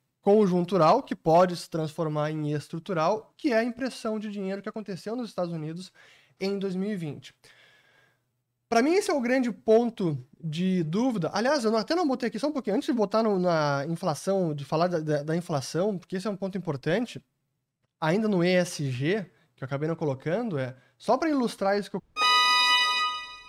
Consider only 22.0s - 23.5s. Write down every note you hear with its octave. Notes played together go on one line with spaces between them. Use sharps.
B5 D#6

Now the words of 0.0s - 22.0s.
conjuntural, que pode se transformar em estrutural, que é a impressão de dinheiro que aconteceu nos Estados Unidos em 2020. Para mim, esse é o grande ponto de dúvida. Aliás, eu até não botei aqui só um pouquinho, antes de botar no, na inflação, de falar da, da, da, inflação, porque esse é um ponto importante, ainda no ESG, que eu acabei não colocando, é só para ilustrar isso que eu